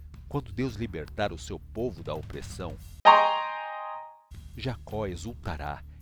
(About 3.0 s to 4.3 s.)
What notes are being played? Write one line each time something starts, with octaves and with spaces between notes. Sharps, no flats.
D#5 G5 G#5 A#5 C6 C#6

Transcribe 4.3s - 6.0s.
Jacó exultará,